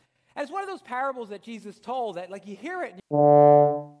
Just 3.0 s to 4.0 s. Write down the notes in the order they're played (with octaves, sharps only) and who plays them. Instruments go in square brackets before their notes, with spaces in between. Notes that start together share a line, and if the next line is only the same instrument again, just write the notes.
[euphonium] D3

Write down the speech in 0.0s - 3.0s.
And it's one of those parables that Jesus told that, like, you hear it and